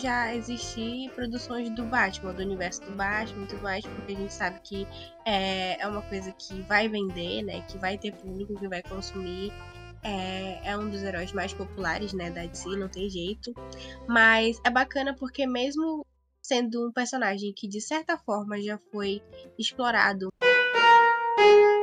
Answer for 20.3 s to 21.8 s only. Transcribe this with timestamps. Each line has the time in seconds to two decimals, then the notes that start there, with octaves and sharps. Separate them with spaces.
20.42 B4
20.74 A#4
21.38 G#4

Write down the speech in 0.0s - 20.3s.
já existir produções do Batman, do universo do Batman e tudo mais, porque a gente sabe que é, é uma coisa que vai vender, né? Que vai ter público, que vai consumir. É, é, um dos heróis mais populares, né, da DC, não tem jeito. Mas é bacana porque mesmo sendo um personagem que de certa forma já foi explorado